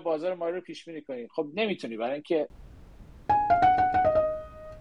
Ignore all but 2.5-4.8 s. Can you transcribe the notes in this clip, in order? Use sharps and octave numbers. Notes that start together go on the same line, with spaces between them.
G#5
F5
F#5
F#5
F#5
D#5
D#5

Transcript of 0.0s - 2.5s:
بازار ما رو پیش بینی کنی. خب نمی‌تونی برای اینکه